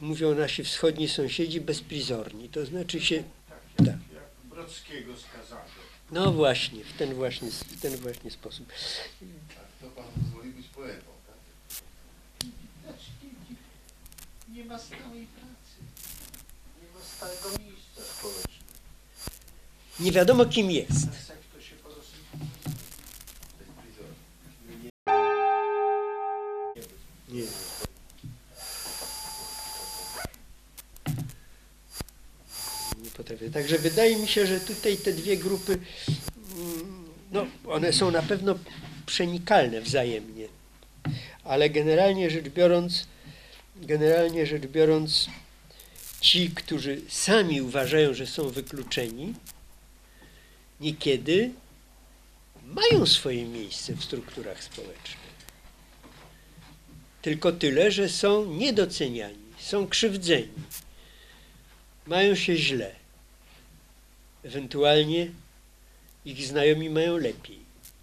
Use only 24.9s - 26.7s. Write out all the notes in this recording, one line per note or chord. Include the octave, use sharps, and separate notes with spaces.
G#4 G5 A5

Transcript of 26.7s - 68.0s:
nie. Nie. Nie potrafię. Także wydaje mi się, że tutaj te dwie grupy, mm, no one są na pewno przenikalne wzajemnie, ale generalnie rzecz biorąc, generalnie rzecz biorąc, ci, którzy sami uważają, że są wykluczeni, niekiedy mają swoje miejsce w strukturach społecznych. Tylko tyle, że są niedoceniani, są krzywdzeni, mają się źle. Ewentualnie ich znajomi mają lepiej,